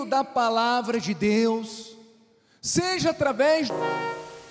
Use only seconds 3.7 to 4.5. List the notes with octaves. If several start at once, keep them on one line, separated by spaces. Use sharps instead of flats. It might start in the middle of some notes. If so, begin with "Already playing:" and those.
Already playing: C3 D#3 F#3
A#4